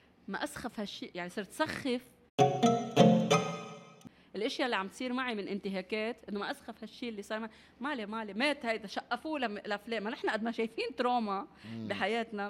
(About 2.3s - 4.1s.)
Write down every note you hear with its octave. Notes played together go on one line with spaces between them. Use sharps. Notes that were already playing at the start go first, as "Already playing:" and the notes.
C#3 F#4
A#3 E5
D3 D#3 F3 A3 C#4 C5
A4 D5 G5 B5 C6 D#6